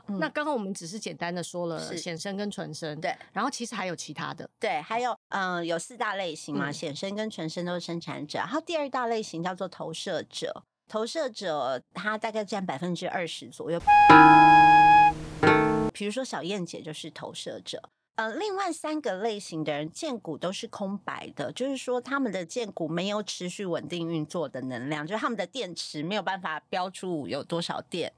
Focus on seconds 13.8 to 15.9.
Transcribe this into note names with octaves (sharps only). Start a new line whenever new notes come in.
G#5
D#3 E4
D#3 A3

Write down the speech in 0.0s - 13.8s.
嗯、那刚刚我们只是简单的说了显身跟纯身，对。然后其实还有其他的，对，还有嗯、呃，有四大类型嘛，显生、嗯、跟纯身都是生产者。然后第二大类型叫做投射者，投射者它大概占百分之二十左右。